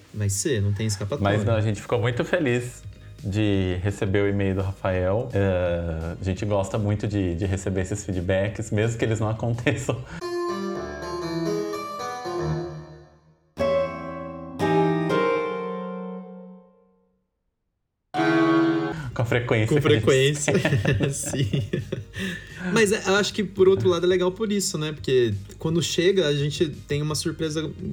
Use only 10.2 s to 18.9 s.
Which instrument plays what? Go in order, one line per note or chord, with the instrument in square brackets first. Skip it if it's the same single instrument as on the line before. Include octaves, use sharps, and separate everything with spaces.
[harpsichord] F4
G3
D2
F3
E3
G#3
D5
B3
F3
D#2
[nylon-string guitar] E2 C4 C#5 E5
E3 D#4 G4 G#5
F#3 A4 A#4 C5
[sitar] D#2 C#3 [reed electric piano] E4 F#5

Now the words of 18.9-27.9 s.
com a frequência. Com frequência. Sim. Mas é, eu acho que, por outro lado, é legal por isso, né? Porque quando chega, a gente tem uma surpresa